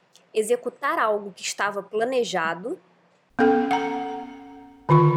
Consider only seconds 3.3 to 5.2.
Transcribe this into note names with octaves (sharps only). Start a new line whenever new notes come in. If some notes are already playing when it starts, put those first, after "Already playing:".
B3 C#4 A4 G5
F#5 A#5
D3 D#3 F4 C#6